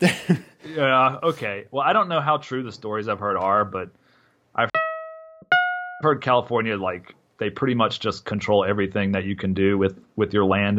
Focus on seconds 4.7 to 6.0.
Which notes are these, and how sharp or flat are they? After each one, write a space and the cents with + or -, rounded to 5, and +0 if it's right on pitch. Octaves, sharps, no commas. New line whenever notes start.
E5 -45
F#5 -45